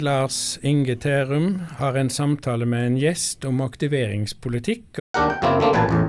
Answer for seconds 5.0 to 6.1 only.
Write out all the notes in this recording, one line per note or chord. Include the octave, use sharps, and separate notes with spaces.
D#2 D4 G4 A#4 F#5
G5
F#2 C#3 A#3 C4 E4
D3 A3 A#3 C4
A1 A#2 F#3 B4 G#5 A5
A1 E2 A2